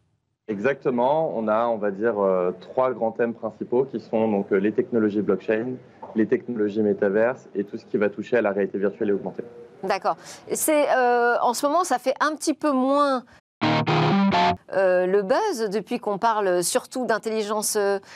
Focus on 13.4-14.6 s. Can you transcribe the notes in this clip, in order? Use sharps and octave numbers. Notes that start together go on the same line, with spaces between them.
A#2 D#3 D#4
B2 D#3 F4 G#4
G3
F#2 F#3 F#4 D#5 F5 A5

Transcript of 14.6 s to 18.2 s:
euh, le buzz depuis qu'on parle surtout d'intelligence euh,